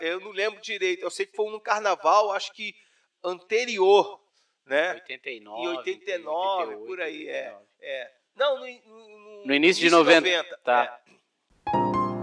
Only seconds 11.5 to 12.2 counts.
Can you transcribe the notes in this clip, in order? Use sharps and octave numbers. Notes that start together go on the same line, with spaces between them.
G#5
A#1 A#2 G3 C4 A#5
C6